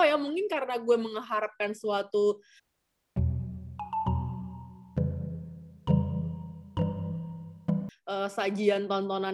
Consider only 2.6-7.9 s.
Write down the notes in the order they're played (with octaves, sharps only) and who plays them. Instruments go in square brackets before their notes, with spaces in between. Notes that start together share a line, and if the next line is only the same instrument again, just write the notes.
[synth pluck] E2 B2 F#3
G#5
A5
E2 B2 F#3 A#5
F2 C#3 E3 G3
F2 C#3 E3 G3 A#5
G2 E3 G3 A#5
E3 G3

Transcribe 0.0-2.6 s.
tahu ya mungkin karena gue mengharapkan suatu